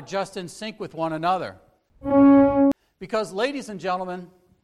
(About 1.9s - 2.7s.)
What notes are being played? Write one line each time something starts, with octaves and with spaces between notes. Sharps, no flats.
C#4